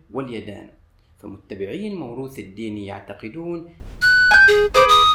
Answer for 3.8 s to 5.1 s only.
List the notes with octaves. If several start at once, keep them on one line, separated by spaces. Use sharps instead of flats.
F#6
G#5 G6
G#4
G#4 B4 C5 D6
D#6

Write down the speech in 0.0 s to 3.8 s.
واليدان. فمتبعي الموروث الديني يعتقدون